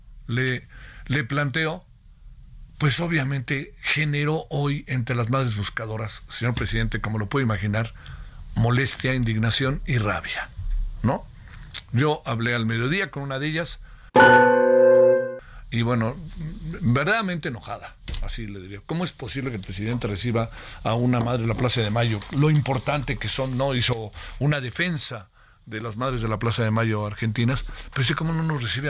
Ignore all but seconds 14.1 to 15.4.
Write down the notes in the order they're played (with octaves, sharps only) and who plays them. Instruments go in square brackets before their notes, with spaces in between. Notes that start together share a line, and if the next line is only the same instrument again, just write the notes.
[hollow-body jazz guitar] B2 [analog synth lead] C5 [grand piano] A5 F#6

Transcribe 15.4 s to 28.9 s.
y bueno, verdaderamente enojada, así le diría. ¿Cómo es posible que el presidente reciba a una madre de la Plaza de Mayo? Lo importante que son, no hizo una defensa de las madres de la Plaza de Mayo argentinas, pero dice, ¿cómo no nos recibe